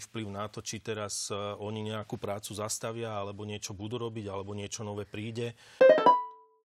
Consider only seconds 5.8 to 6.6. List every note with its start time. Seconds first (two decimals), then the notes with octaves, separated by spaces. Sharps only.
5.81 C5
5.89 D#5
5.98 A4
6.06 B5